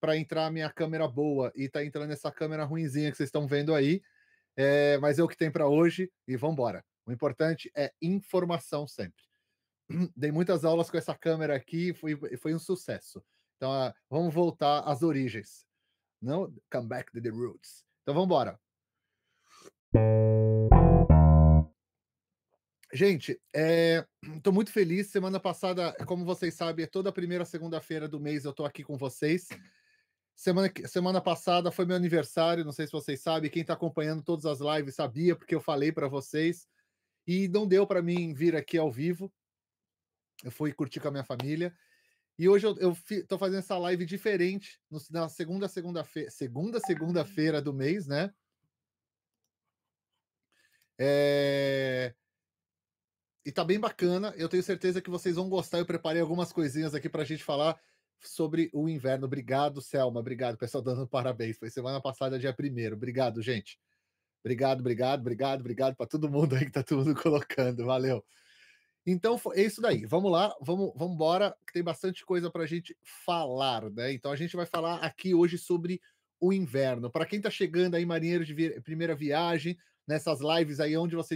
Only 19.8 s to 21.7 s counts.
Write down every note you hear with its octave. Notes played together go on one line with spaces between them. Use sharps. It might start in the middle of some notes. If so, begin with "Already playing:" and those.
A2
F1 C3 E3
D#2